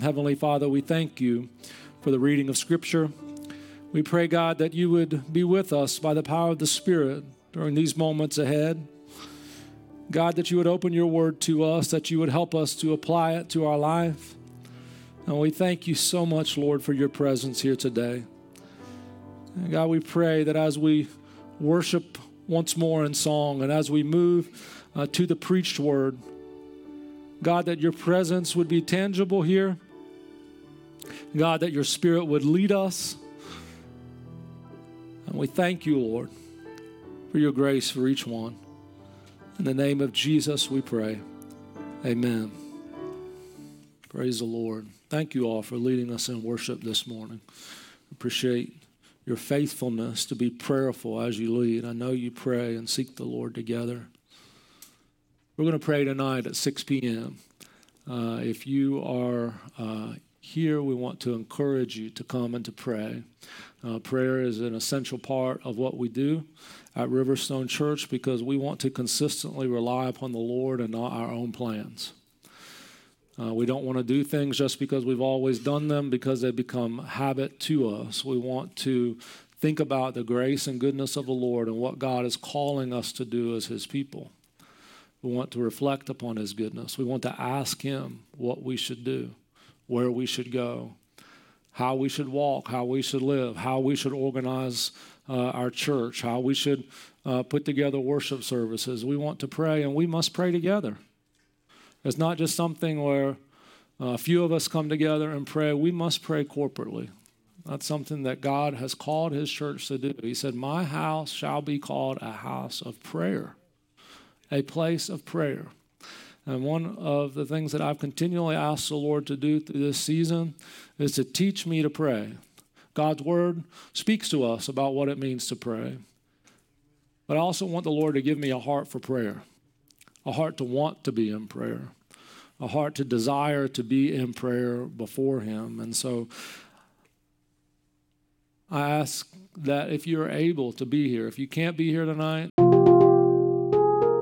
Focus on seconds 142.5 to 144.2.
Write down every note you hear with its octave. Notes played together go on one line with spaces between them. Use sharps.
C3 F3 A#3 F4
G4
F4
G4
G#4
A#4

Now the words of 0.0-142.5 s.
Heavenly Father, we thank you for the reading of Scripture. We pray, God, that you would be with us by the power of the Spirit during these moments ahead. God, that you would open your word to us, that you would help us to apply it to our life. And we thank you so much, Lord, for your presence here today. And God, we pray that as we worship once more in song. And as we move uh, to the preached word, God, that your presence would be tangible here. God, that your spirit would lead us. And we thank you, Lord, for your grace for each one. In the name of Jesus, we pray. Amen. Praise the Lord. Thank you all for leading us in worship this morning. Appreciate your faithfulness to be prayerful as you lead. I know you pray and seek the Lord together. We're going to pray tonight at 6 p.m. Uh, if you are uh, here, we want to encourage you to come and to pray. Uh, prayer is an essential part of what we do at Riverstone Church because we want to consistently rely upon the Lord and not our own plans. Uh, we don't want to do things just because we've always done them because they become habit to us. We want to think about the grace and goodness of the Lord and what God is calling us to do as His people. We want to reflect upon His goodness. We want to ask Him what we should do, where we should go, how we should walk, how we should live, how we should organize uh, our church, how we should uh, put together worship services. We want to pray, and we must pray together. It's not just something where uh, a few of us come together and pray. We must pray corporately. That's something that God has called His church to do. He said, My house shall be called a house of prayer, a place of prayer. And one of the things that I've continually asked the Lord to do through this season is to teach me to pray. God's Word speaks to us about what it means to pray. But I also want the Lord to give me a heart for prayer a heart to want to be in prayer, a heart to desire to be in prayer before Him. And so I ask that if you're able to be here, if you can't be here tonight,